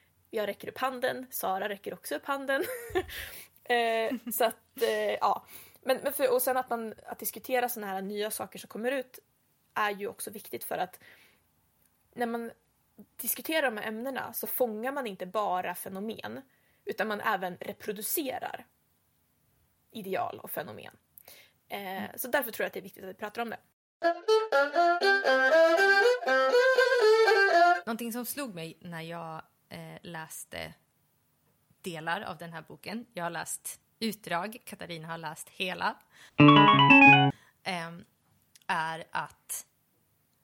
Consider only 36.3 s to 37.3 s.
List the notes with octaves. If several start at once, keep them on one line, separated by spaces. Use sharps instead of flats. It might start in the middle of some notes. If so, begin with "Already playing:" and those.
D3
C#6
G#3 B5
C#6
C#3
B5
C#4 A5
G#5
C#3
F#5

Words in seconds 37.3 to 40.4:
eh, är att